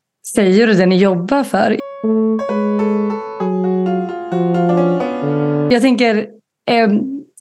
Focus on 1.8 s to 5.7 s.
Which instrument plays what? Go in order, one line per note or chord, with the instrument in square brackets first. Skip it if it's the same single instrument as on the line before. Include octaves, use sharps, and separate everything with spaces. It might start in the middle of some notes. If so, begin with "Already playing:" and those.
Already playing: [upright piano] C#5
[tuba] A3
[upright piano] C#5
[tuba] G#3 [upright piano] B4
[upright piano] A4
A4
[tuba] F#3 [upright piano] G#4
[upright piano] F#4
F4
F4
[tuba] F3 [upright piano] F#4
[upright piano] F4
D4
C#4
B3
[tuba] D3